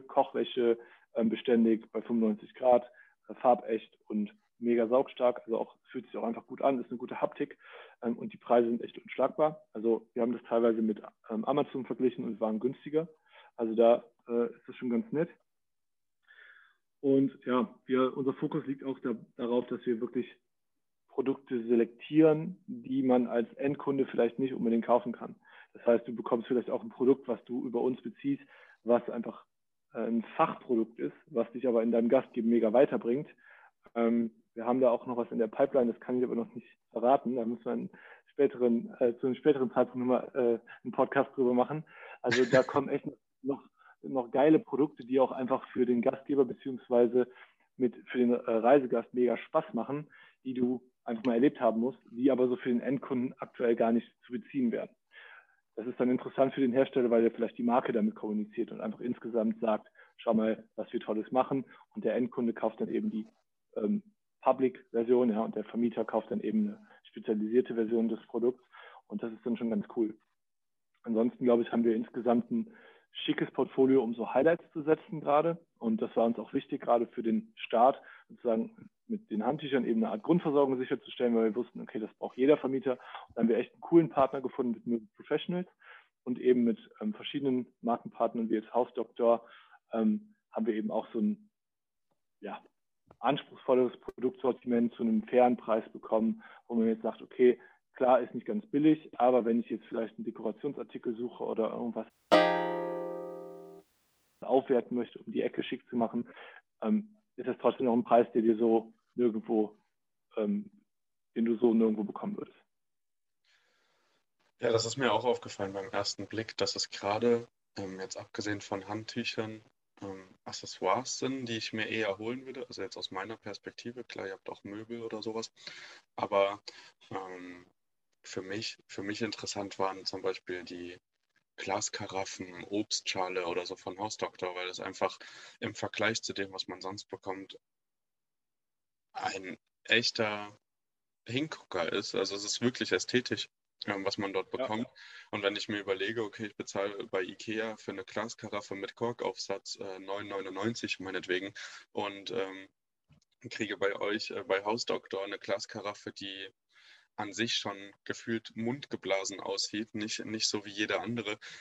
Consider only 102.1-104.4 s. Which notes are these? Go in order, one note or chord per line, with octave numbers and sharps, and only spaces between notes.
F3 D#4 G4 G#4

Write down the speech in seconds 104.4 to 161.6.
aufwerten möchte, um die Ecke schick zu machen, ähm, ist das trotzdem noch ein Preis, der dir so nirgendwo ähm, den du so nirgendwo bekommen würdest. Ja, das ist mir auch aufgefallen beim ersten Blick, dass es gerade, ähm, jetzt abgesehen von Handtüchern, ähm, Accessoires sind, die ich mir eher holen würde. Also jetzt aus meiner Perspektive, klar, ihr habt auch Möbel oder sowas. Aber ähm, für mich, für mich interessant waren zum Beispiel die Glaskaraffen, Obstschale oder so von Hausdoktor, weil es einfach im Vergleich zu dem, was man sonst bekommt, ein echter Hingucker ist. Also es ist wirklich ästhetisch, ähm, was man dort bekommt. Ja. Und wenn ich mir überlege, okay, ich bezahle bei Ikea für eine Glaskaraffe mit Korkaufsatz äh, 9,99 meinetwegen und ähm, kriege bei euch, äh, bei Hausdoktor, eine Glaskaraffe, die an sich schon gefühlt mundgeblasen aussieht, nicht, nicht so wie jeder andere.